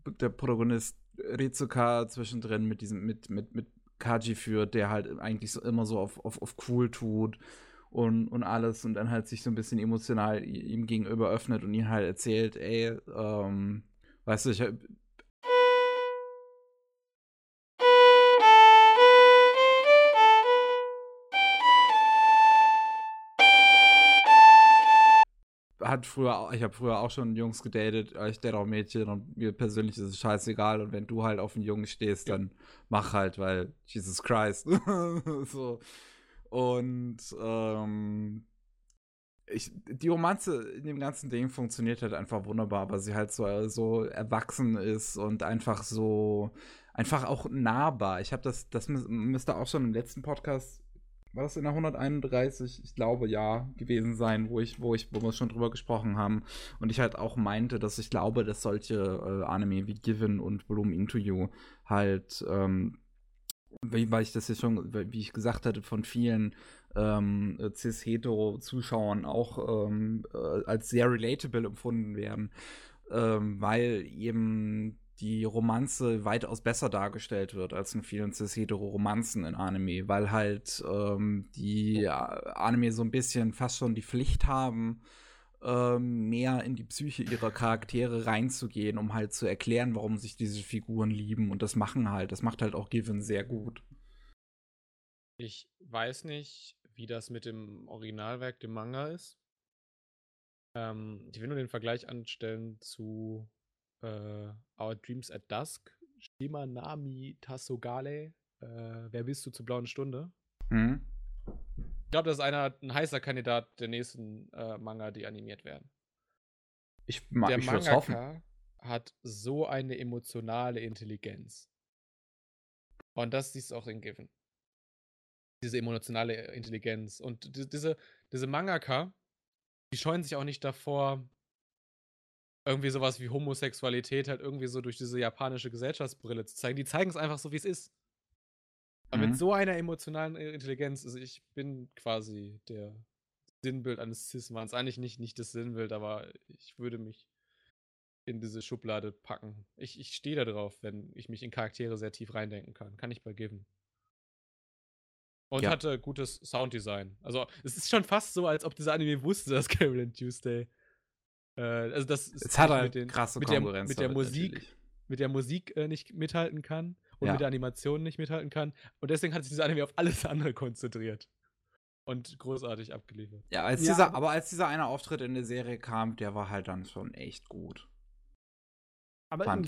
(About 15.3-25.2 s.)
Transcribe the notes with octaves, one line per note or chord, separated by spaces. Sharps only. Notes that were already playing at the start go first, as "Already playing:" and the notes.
B4
B4
A4
B4
C5
D5
A4
B4
G5
B5
A5
G5
A5
A5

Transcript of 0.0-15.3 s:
der Protagonist Rizuka zwischendrin mit diesem, mit, mit, mit Kaji führt, der halt eigentlich so immer so auf, auf, auf cool tut und, und alles und dann halt sich so ein bisschen emotional ihm gegenüber öffnet und ihn halt erzählt, ey, ähm, weißt du, ich hab,